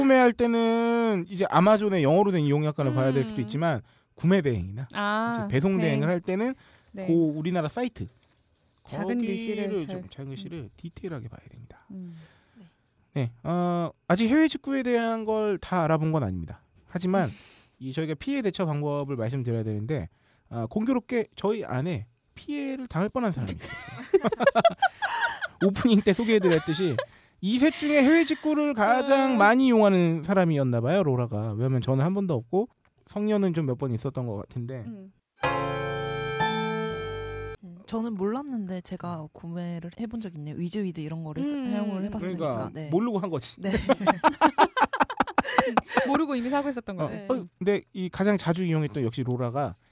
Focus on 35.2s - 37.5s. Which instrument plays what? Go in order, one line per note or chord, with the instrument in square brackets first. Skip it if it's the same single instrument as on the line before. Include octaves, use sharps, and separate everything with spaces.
[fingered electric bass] A1 C#3 [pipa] C#4 F4 C5 [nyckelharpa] A4 G5
[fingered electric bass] E3 F3 A3 [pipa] A5
[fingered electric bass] G1